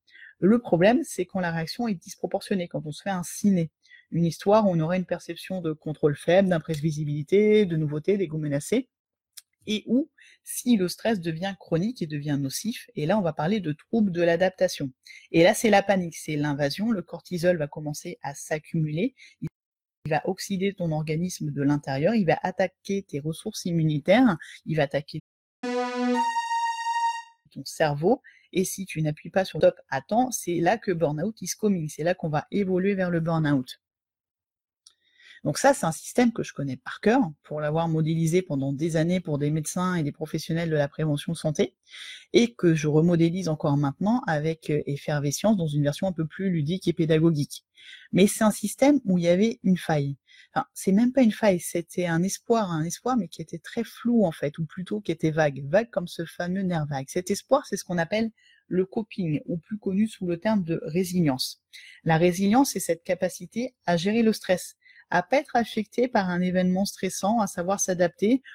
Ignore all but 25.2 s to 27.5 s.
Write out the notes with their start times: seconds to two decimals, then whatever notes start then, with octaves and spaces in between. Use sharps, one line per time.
25.63 B3
26.14 A#5